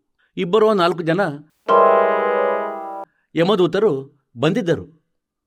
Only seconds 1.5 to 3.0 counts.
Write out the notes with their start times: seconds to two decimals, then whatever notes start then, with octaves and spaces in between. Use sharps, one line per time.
1.69 G3 G#3 E4 A#4 B4 C#5 E5 C6